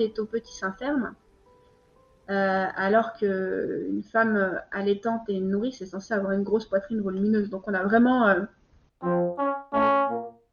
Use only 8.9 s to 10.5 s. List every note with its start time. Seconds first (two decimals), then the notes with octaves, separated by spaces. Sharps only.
9.03 F2 F3 C4
9.38 C#4
9.73 A2 A3 C#4
10.09 A#2 A#3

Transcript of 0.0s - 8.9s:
est au petit sein ferme euh, alors qu'une femme allaitante et nourrice est censée avoir une grosse poitrine volumineuse. Donc on a vraiment euh,